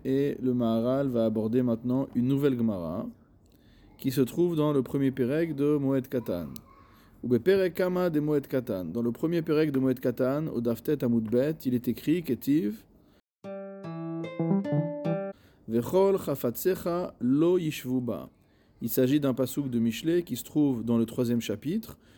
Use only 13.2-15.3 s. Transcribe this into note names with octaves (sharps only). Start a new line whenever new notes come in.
G3
E3
C5
E3
G3
D4
D3
E3
E3 G3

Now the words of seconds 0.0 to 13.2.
Et le Maharal va aborder maintenant une nouvelle Gemara qui se trouve dans le premier Perek de Moed Katan. Ou Perek Kama de Moed Katan. Dans le premier Perek de Moed Katan, au Daftet Amud Bet, il est écrit Ketiv